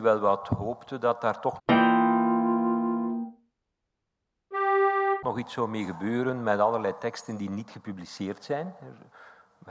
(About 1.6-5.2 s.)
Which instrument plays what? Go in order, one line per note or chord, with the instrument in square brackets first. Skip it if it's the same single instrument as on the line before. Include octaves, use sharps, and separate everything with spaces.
[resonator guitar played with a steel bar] E3 [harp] A#3 D#5 G5 [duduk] F4
[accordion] G4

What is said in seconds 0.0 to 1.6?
wel wat hoopte, dat daar toch